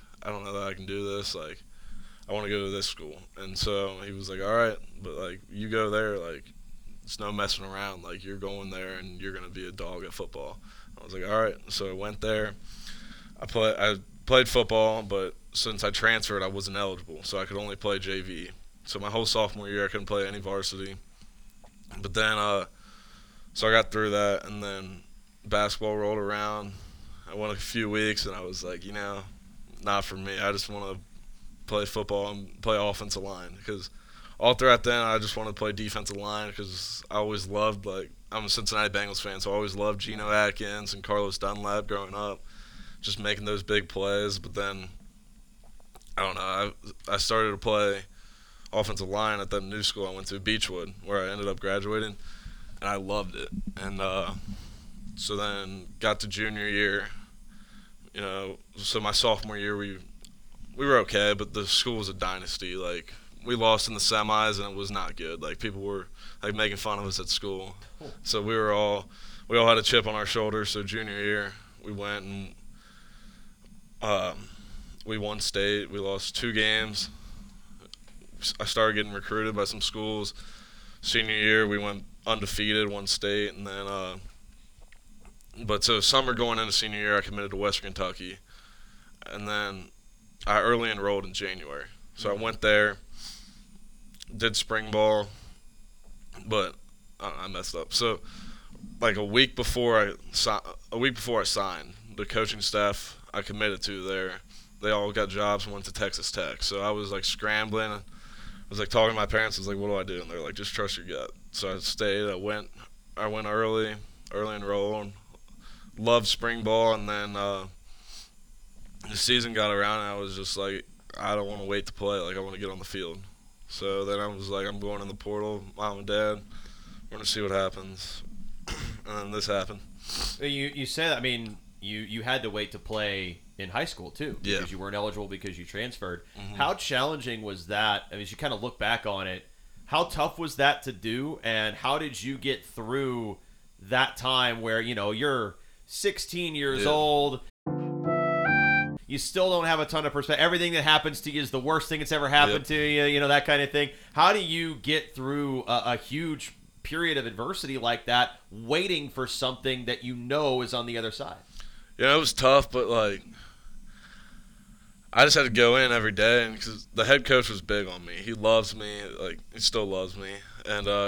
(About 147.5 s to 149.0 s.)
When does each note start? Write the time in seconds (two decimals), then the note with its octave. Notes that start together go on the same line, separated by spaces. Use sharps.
147.66 D3 F3 B3 F4
148.06 D3 F3 B3 F4 E5
148.46 F2 D3 F3 A3 G5